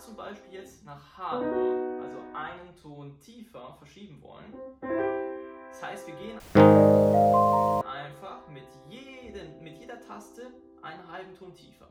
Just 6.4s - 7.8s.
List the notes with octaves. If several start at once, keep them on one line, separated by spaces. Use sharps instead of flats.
G#2 D#3 G#3 D#4 C5
D5
F5
C6
A#5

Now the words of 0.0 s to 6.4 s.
zum Beispiel jetzt nach H-Dur, also einen Ton tiefer verschieben wollen, das heißt, wir gehen